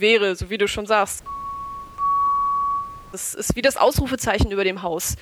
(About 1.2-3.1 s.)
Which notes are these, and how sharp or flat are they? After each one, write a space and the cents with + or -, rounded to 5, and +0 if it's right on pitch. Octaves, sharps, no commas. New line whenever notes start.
C#6 +10
C#6 +25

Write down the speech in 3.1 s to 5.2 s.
Das ist wie das Ausrufezeichen über dem Haus.